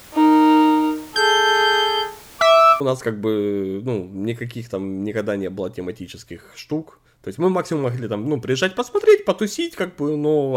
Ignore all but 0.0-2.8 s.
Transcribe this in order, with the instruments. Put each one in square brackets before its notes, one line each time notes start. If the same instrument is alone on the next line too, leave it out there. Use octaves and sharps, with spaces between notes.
[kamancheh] D#4 A#4
[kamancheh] G#4 A4 [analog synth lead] G6
[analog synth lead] E5 [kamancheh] D6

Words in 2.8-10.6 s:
у нас как бы, ну, никаких там никогда не было тематических штук. То есть мы максимум могли там, ну, приезжать посмотреть, потусить, как бы, но